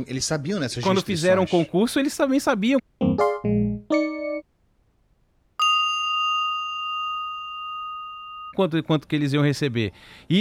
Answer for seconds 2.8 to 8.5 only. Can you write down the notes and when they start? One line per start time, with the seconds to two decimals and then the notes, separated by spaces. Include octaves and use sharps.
3.01 E2 G2 A#3 C4
3.18 G#4 D5 F5 C6
3.44 A#1 G#3
3.90 D#4 D5 C#7
5.60 D#6 F7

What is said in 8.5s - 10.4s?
quanto, quanto que eles iam receber. E,